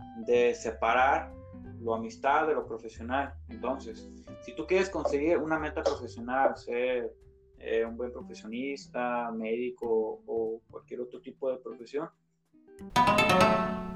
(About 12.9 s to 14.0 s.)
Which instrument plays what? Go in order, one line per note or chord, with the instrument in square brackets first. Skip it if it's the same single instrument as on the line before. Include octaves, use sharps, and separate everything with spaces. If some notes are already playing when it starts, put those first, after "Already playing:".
[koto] B3
G#3
A4
F#3
A3